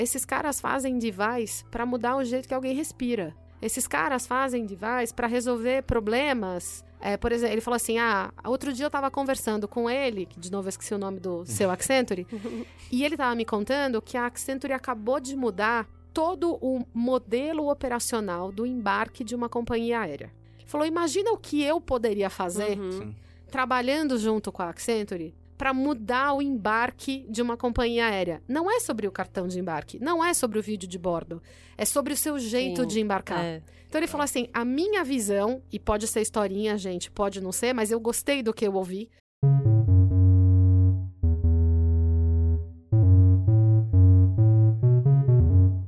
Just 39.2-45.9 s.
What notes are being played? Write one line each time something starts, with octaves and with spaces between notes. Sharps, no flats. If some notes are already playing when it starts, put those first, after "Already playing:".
C#3
A2
F#2
F#2
E2
E2
A2
F#2
A2
F#2
A2
B2
C#3
B2
E2
F#2